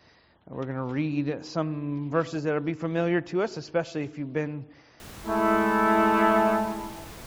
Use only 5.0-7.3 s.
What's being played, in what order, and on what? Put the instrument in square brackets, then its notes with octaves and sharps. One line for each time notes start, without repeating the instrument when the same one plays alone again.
[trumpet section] G#3 A3 E4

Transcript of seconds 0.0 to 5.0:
we're going to read some verses that will be familiar to us, especially if you've been